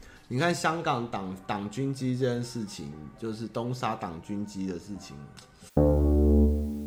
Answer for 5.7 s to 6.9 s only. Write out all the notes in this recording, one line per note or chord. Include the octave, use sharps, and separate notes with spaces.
D2